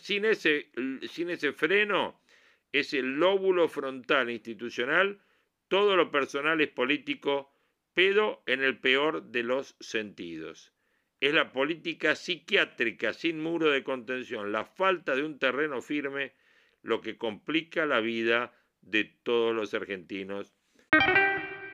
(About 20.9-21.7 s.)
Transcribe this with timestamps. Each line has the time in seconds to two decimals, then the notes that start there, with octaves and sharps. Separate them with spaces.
20.93 D#4
21.00 G5
21.08 F#4
21.15 G4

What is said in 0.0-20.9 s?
Sin ese, sin ese freno, ese lóbulo frontal institucional todo lo personal es político, pero en el peor de los sentidos. Es la política psiquiátrica sin muro de contención, la falta de un terreno firme, lo que complica la vida de todos los argentinos.